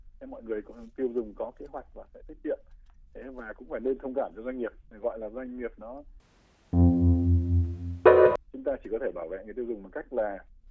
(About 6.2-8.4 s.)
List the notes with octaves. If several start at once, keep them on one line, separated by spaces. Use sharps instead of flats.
F2
F#4 A4 B4 C5 D5 D#5